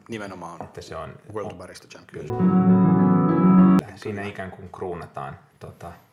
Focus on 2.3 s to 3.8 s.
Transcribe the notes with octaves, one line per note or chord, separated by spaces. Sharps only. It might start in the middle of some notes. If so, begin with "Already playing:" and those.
Already playing: A2 B3 F#4
F#3 C#4 E4
F#3
B3 F#4
E3
B3 E4
F#3
B3 E4
F#3
C#4 E4